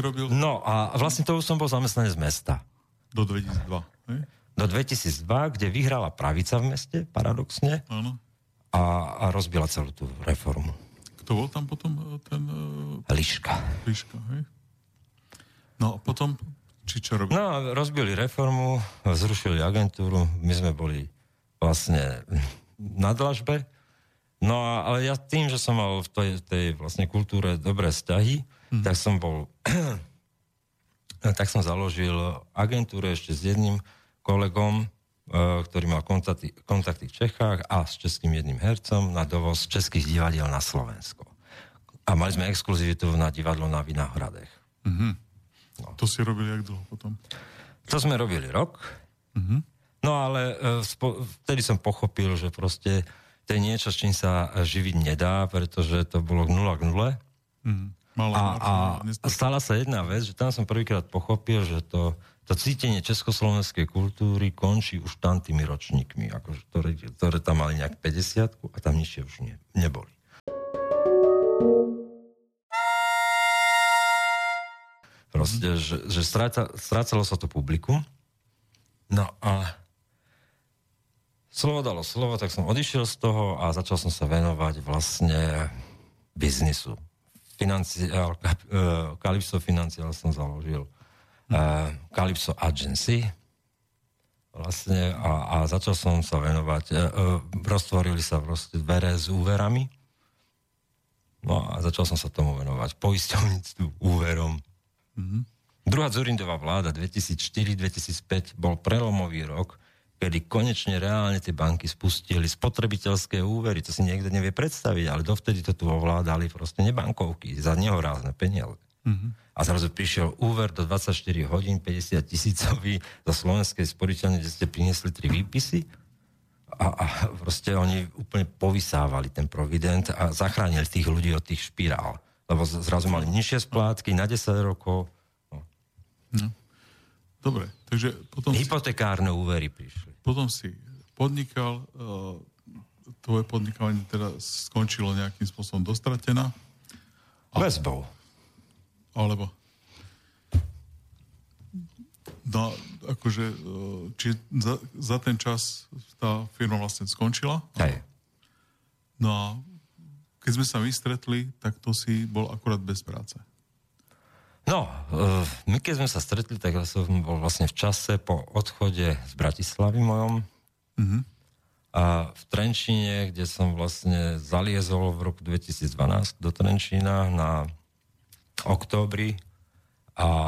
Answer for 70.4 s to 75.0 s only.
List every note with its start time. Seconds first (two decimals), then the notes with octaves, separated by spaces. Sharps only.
70.48 C#5
70.74 C#5
70.91 D5
71.06 F#4
71.23 D#5
71.42 A4
71.60 A#3
72.73 F5 A#5